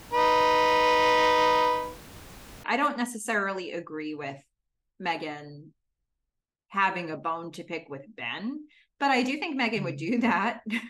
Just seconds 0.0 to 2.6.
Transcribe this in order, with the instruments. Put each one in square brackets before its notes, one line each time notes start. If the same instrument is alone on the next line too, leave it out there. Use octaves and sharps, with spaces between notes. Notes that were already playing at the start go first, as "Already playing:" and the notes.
[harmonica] D#4 B4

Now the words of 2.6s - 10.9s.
I don't necessarily agree with meghan having a bone to pick with ben but i do think meghan would do that,